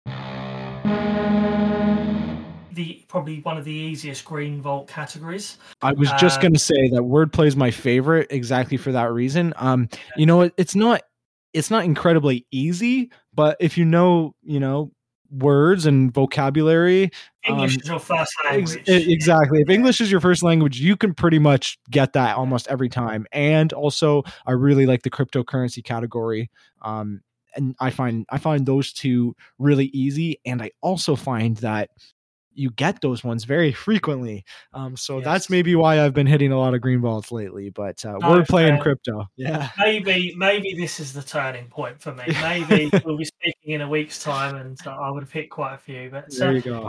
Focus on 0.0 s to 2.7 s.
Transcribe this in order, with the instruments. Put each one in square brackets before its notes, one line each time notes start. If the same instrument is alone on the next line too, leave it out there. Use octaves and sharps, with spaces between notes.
[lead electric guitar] C2
[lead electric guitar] E2 A#3 [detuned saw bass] G#3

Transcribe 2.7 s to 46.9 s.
the probably one of the easiest green vault categories. I was just Uh, going to say that wordplay is my favorite exactly for that reason. Um, you know, it, it's not it's not incredibly easy, but if you know, you know, words and vocabulary, English Um, is your first language. e- exactly. If English is your first language, you can pretty much get that almost every time. And also, I really like the cryptocurrency category. Um, and I find I find those two really easy, and I also find that you get those ones very frequently. Um, so that's maybe why I've been hitting a lot of green vaults lately. But uh, No, wordplay and fair. crypto, yeah, Maybe, maybe this is the turning point for me. Maybe we'll be speaking in a week's time, and uh, I would have hit quite a few. But there uh, you go.